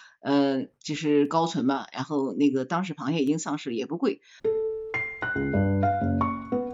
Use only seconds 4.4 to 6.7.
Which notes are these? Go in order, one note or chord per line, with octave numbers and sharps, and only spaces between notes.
A4
C7
F#6
C#2
G2
F5
F#1
C#6
B3